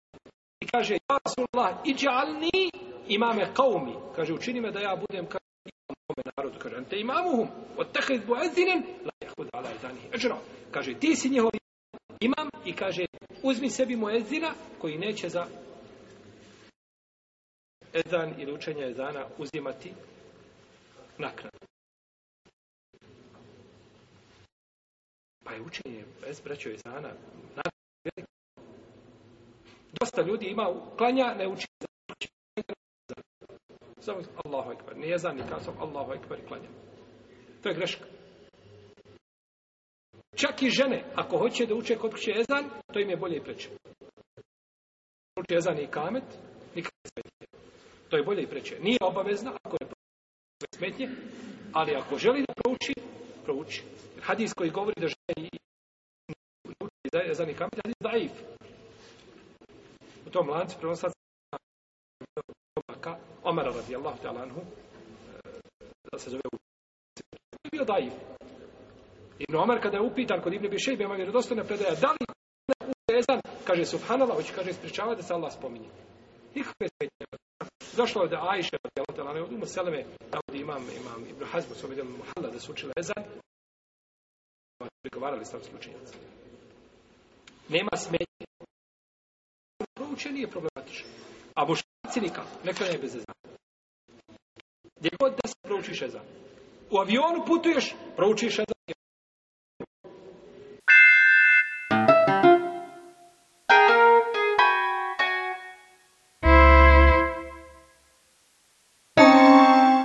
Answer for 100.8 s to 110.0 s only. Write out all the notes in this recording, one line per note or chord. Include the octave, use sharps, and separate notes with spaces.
F#6 G6 A6 C7 E7
A2
E5
G3
F4
G#4 A#4 G5
A#3 A#4 F6
G#4
F#4 G5 G#5 B5
F#4 G#5
C#2 E4 C5
C4 C#4 D#4 A5 C#6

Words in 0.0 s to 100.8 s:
i kaže, Ja Rasulullah, iđalni imame qaumi kaže učini me da ja budem kao imam narodu. Kaže ante imamuhum wattakhid mu'adhdhinan la yahud ala adanihi ajra. Kaže ti si njihov imam i kaže uzmi sebi muezzina koji neće za ezan ili učenje ezana uzimati naknadu. Pa je učenje bez braćo ezana Dosta ljudi ima klanja, ne uči Samo Allahu Ekber. Nije za ni kasom Allahu Ekber i klanja. To je greška. Čak i žene, ako hoće da uče kod kuće ezan, to im je bolje i preče. Uče ezan i kamet, nikad ne. To je bolje i preče. Nije obavezno, ako je smetnje, ali ako želi da prouči, prouči. Jer hadis koji govori da želi uči za za i kamet, hadis daif. U tom lancu prenoslaca Omara radijallahu ta'ala anhu, e, da se zove u je bio daif. Ibn Omar kada je upitan kod Ibn Bišejbe, ima vjerodostojna predaja, da li u ezan, kaže subhanallah, hoće kaže ispričava da se Allah spominje. Nikakve smetnje. Došlo je da Ajša, radijallahu ta'ala, od Umu Seleme, navodi imam, imam Ibn Hazmu, svoj vidjeli Muhalla da su učili ezan, prigovarali islamski učenjaci. Nema smetnje. Proučenje je problematično. A bošnjaci nikako, neka ne bez ezana. Gdje god da se proučiš ezan. U avionu putuješ, proučiš ezan.